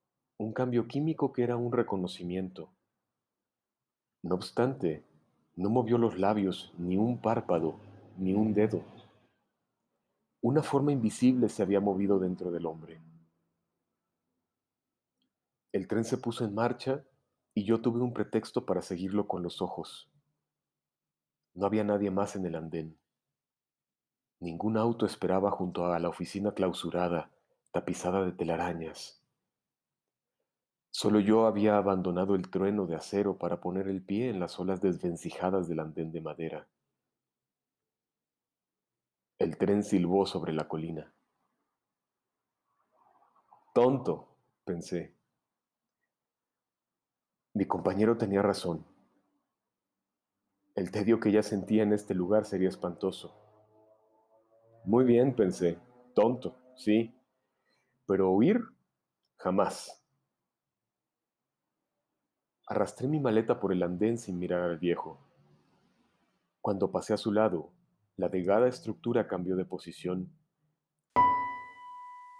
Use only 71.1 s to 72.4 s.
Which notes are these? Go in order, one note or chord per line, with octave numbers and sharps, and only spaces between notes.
B5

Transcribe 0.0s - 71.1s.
un cambio químico que era un reconocimiento. No obstante, no movió los labios, ni un párpado, ni un dedo. Una forma invisible se había movido dentro del hombre. El tren se puso en marcha y yo tuve un pretexto para seguirlo con los ojos. No había nadie más en el andén. Ningún auto esperaba junto a la oficina clausurada, tapizada de telarañas. Solo yo había abandonado el trueno de acero para poner el pie en las olas desvencijadas del andén de madera. El tren silbó sobre la colina. Tonto, pensé. Mi compañero tenía razón. El tedio que ya sentía en este lugar sería espantoso. Muy bien, pensé. Tonto, sí. Pero huir, jamás. Arrastré mi maleta por el andén sin mirar al viejo. Cuando pasé a su lado, la delgada estructura cambió de posición